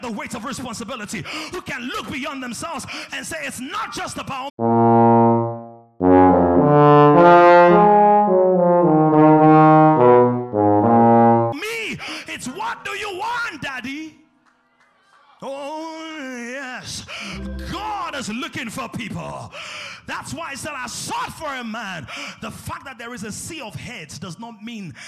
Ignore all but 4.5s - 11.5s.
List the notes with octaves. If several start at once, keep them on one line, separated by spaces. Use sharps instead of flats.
A#2
F#2
F2
D3
F3
G#3
F#3
F3
D#3
D#3
D#3
B2
G#2
A#2